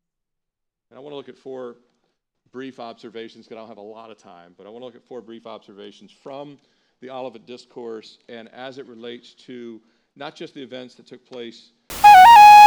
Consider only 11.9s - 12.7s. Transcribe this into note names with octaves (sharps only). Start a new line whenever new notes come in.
G#5
F#5
A#5
G#5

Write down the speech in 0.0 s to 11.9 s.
And I want to look at four brief observations because I don't have a lot of time, but I want to look at four brief observations from the Olivet Discourse and as it relates to not just the events that took place